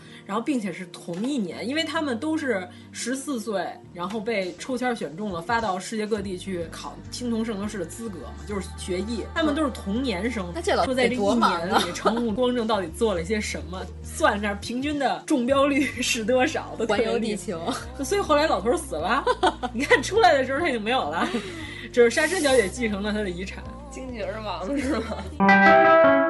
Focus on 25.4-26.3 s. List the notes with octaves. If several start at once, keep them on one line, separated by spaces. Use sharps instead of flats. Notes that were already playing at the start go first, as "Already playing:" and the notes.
Already playing: G3
G4
E4
E4
C#4